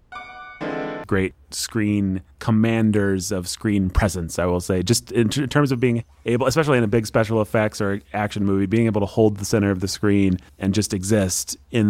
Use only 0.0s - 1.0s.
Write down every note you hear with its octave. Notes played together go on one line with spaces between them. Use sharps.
F#5 D6
D3 E3 F3 G#3 C4 D4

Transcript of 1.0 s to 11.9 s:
great screen commanders of screen presence, I will say. Just in, t- in terms of being able, especially in a big special effects or action movie, being able to hold the center of the screen and just exist in